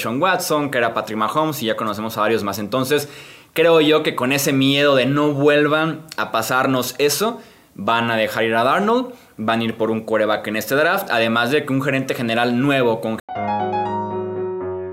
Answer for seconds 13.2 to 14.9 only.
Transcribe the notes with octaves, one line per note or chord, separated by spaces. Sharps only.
F#5
G#2 F5
A#5
G#5
F#3 F#5
G#5
G#2 A#5
F#3
F#3
F#2